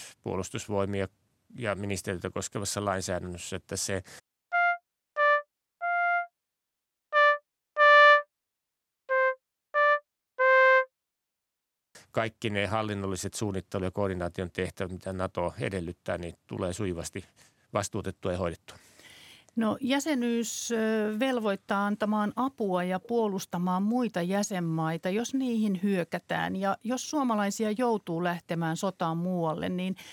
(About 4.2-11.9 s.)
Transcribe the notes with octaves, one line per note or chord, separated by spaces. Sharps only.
F5
D5
F5
D5
D5
C5
D5
C5